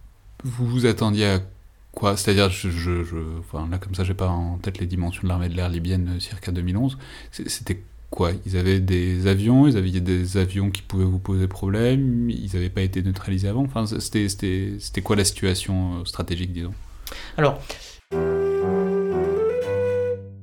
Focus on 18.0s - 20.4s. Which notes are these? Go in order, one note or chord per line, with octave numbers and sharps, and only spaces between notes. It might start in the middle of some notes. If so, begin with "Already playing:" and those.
E2 G4
F#2
E2 F#4
G4
A4
B4
G2 B4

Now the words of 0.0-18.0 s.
vous vous attendiez à quoi? C'est-à-dire, je, je, enfin, là comme ça, j'ai pas en tête les dimensions de l'armée de l'air libyenne circa 2011. C'était quoi Ils avaient des avions, ils avaient des avions qui pouvaient vous poser problème, ils n'avaient pas été neutralisés avant. Enfin, c'était quoi la situation euh, stratégique, disons? Alors,